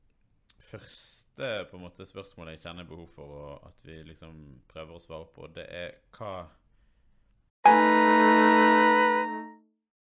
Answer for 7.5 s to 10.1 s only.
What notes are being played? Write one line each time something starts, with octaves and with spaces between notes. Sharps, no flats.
A3 D#4 B4 G#5 A#5